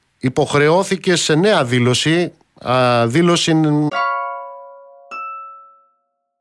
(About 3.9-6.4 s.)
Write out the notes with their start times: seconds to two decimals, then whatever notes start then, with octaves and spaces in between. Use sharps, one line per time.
3.91 C#5 F5 B5 C#6
5.11 E6